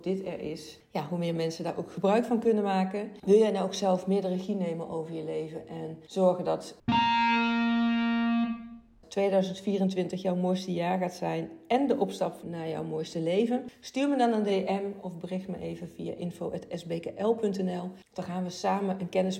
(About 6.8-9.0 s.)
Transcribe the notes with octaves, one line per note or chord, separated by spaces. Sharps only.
A#3 A#5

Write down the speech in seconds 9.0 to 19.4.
2024 jouw mooiste jaar gaat zijn en de opstap naar jouw mooiste leven? Stuur me dan een DM of bericht me even via info.sbkl.nl. Dan gaan we samen een